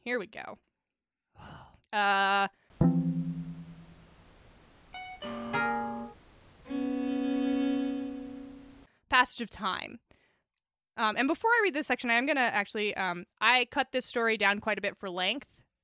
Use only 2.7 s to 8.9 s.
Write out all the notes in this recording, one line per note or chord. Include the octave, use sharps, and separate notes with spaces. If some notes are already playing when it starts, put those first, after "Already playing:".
E3 F3 C4
F#5
A#3 G4 D5
G#4 A#4 A#5
B3 C#4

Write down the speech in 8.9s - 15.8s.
passage of time. Um, and before I read this section, I am gonna actually um, I cut this story down quite a bit for length.